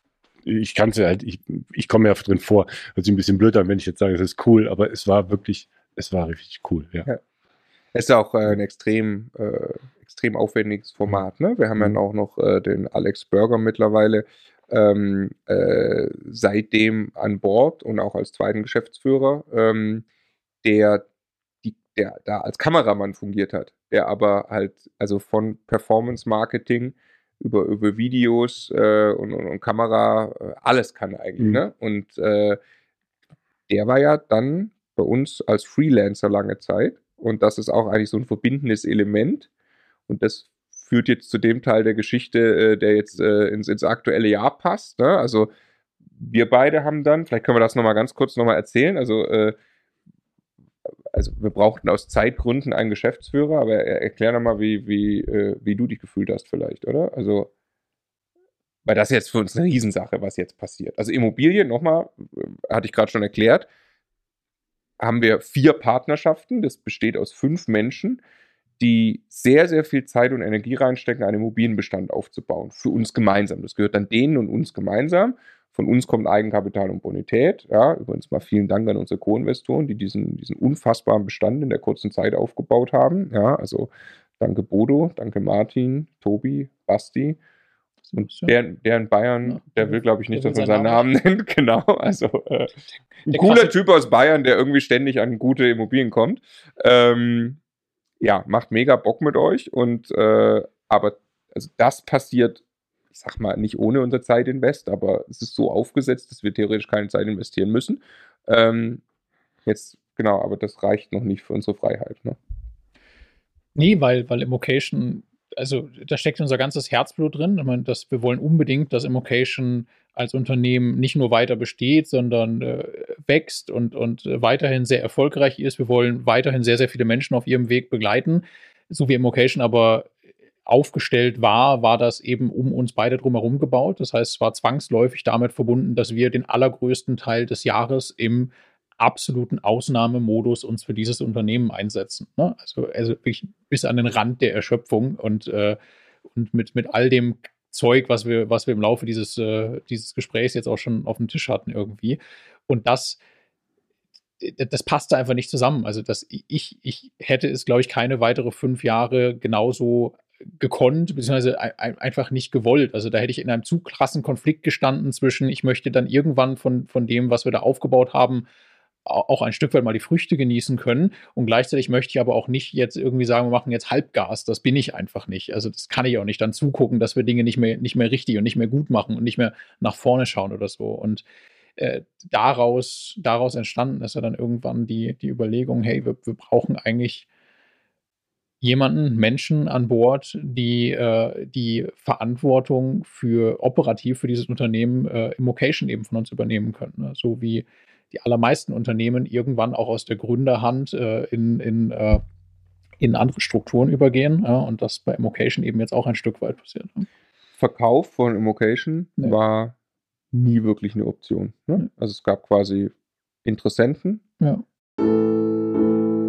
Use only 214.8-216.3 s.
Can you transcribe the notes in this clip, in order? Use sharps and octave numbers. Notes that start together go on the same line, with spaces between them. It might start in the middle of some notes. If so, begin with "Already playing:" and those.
A2 E3 A4
A2 E3 A4